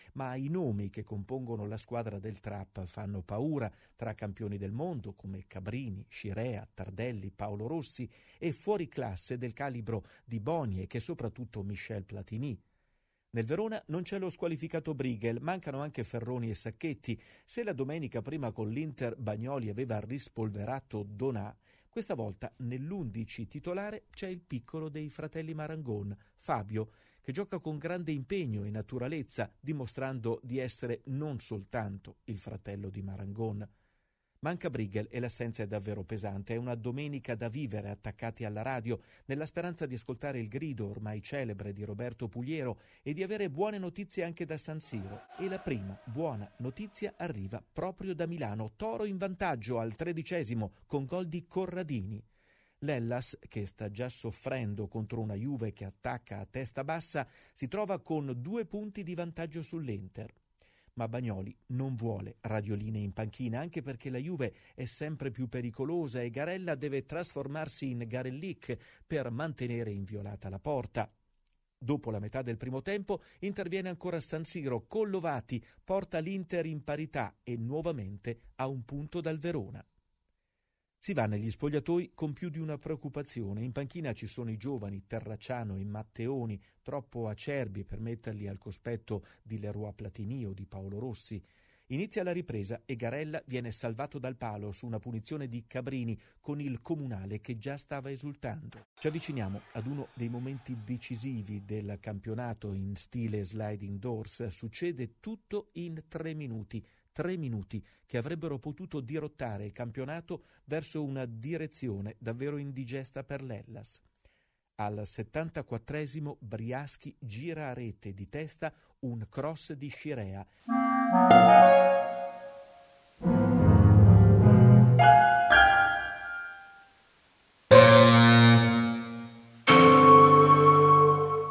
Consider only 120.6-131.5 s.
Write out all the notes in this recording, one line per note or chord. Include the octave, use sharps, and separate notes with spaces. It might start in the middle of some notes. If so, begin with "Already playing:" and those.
A#3 C4
F#3 B3
F5
D#5 F#5 G#5
C#5
G#1 G#2 E3 F3 A#3 B3
C2 F2 G#2 D#3
D2 F3 G3
B2 F3 G#3
F5 G#5 F#6
G5 F6 G6 G#6
A#2 C5 C#5 C6
G1 D3 C4 A4 C#6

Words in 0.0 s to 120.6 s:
ma i nomi che compongono la squadra del Trap fanno paura tra campioni del mondo come Cabrini, Scirea, Tardelli, Paolo Rossi e fuori classe del calibro di Boni e che soprattutto Michel Platini. Nel Verona non c'è lo squalificato Brigel, mancano anche Ferroni e Sacchetti. Se la domenica prima con l'Inter Bagnoli aveva rispolverato Donà, questa volta nell'undici titolare c'è il piccolo dei fratelli Marangon, Fabio, che gioca con grande impegno e naturalezza, dimostrando di essere non soltanto il fratello di Marangon. Manca Brigel e l'assenza è davvero pesante. È una domenica da vivere attaccati alla radio, nella speranza di ascoltare il grido ormai celebre di Roberto Pugliero e di avere buone notizie anche da San Siro. E la prima buona notizia arriva proprio da Milano. Toro in vantaggio al tredicesimo con gol di Corradini. L'Ellas, che sta già soffrendo contro una Juve che attacca a testa bassa, si trova con due punti di vantaggio sull'Inter ma Bagnoli non vuole radioline in panchina anche perché la Juve è sempre più pericolosa e Garella deve trasformarsi in Garellic per mantenere inviolata la porta. Dopo la metà del primo tempo interviene ancora San Siro, Collovati porta l'Inter in parità e nuovamente a un punto dal Verona. Si va negli spogliatoi con più di una preoccupazione. In panchina ci sono i giovani Terracciano e Matteoni, troppo acerbi per metterli al cospetto di Leroy Platini o di Paolo Rossi. Inizia la ripresa e Garella viene salvato dal palo su una punizione di Cabrini con il comunale che già stava esultando. Ci avviciniamo ad uno dei momenti decisivi del campionato in stile sliding doors. Succede tutto in tre minuti tre minuti che avrebbero potuto dirottare il campionato verso una direzione davvero indigesta per l'Ellas. Al 74esimo Briaschi gira a rete di testa un cross di Scirea.